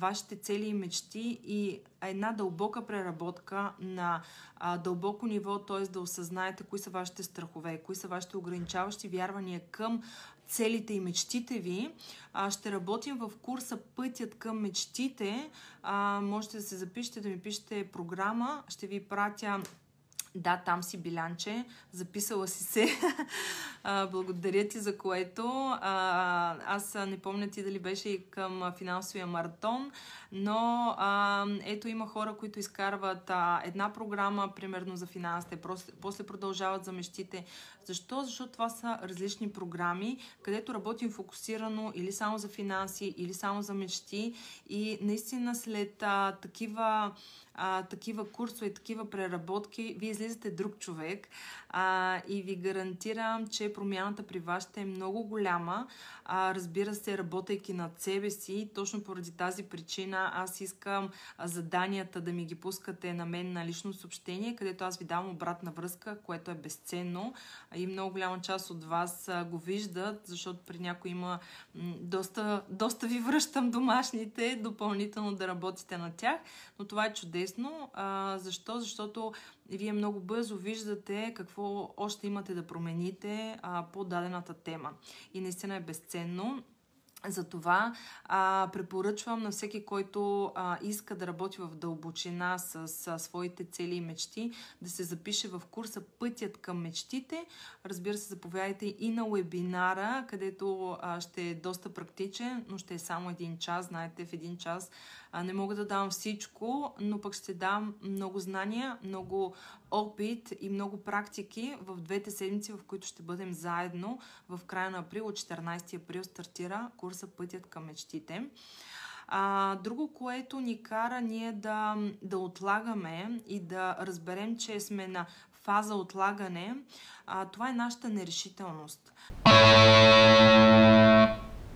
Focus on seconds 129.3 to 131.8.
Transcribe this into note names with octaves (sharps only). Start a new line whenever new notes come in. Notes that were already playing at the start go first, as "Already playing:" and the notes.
A3 C#5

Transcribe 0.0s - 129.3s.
вашите цели и мечти и една дълбока преработка на а, дълбоко ниво, т.е. да осъзнаете кои са вашите страхове, кои са вашите ограничаващи вярвания към целите и мечтите ви. А, ще работим в курса Пътят към мечтите. А, можете да се запишете, да ми пишете програма. Ще ви пратя да, там си билянче, записала си се. благодаря ти за което. аз не помня ти дали беше и към финансовия маратон, но ето има хора, които изкарват една програма, примерно за финансите, после продължават за мечтите. Защо? Защото това са различни програми, където работим фокусирано или само за финанси, или само за мечти. И наистина след такива а, такива курсове, такива преработки, вие излизате друг човек а, и ви гарантирам, че промяната при вас ще е много голяма. А, разбира се, работейки над себе си, точно поради тази причина аз искам заданията да ми ги пускате на мен на лично съобщение, където аз ви давам обратна връзка, което е безценно и много голяма част от вас го виждат, защото при някой има доста, доста ви връщам домашните, допълнително да работите на тях, но това е чудесно. А, защо? Защото вие много бързо виждате какво още имате да промените а, по дадената тема. И наистина е безценно. Затова а, препоръчвам на всеки, който а, иска да работи в дълбочина с, с своите цели и мечти, да се запише в курса Пътят към мечтите. Разбира се, заповядайте и на вебинара, където а, ще е доста практичен, но ще е само един час. Знаете, в един час а, не мога да дам всичко, но пък ще дам много знания, много опит и много практики в двете седмици, в които ще бъдем заедно в края на април. От 14 април стартира курса Пътят към мечтите. А, друго, което ни кара ние да, да отлагаме и да разберем, че сме на фаза отлагане, а, това е нашата нерешителност.